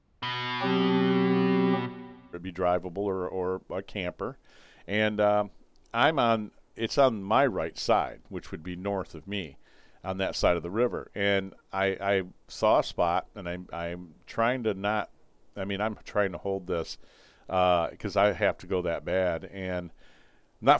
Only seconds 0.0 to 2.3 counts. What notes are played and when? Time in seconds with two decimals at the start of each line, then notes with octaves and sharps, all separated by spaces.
0.23 B2
0.62 F#3 C4 G4